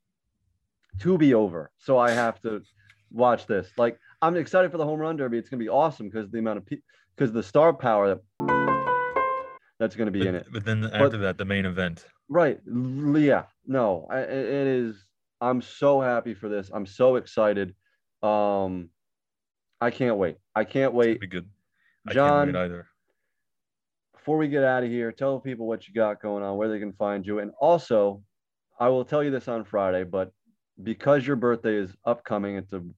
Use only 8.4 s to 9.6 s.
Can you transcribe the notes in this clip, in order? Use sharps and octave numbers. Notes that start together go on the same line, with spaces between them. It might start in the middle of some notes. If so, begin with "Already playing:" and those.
Already playing: C#3 F3 A3
B4 B5
C5 C6
B4 B5
C5 C6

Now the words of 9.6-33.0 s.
that's gonna be but, in it. but then after that, the main event. Right. Yeah. No, I, it is. I'm so happy for this. I'm so excited. Um, I can't wait. I can't wait. be good. I John, can't wait either. before we get out of here, tell people what you got going on, where they can find you. And also, I will tell you this on Friday, but because your birthday is upcoming, it's a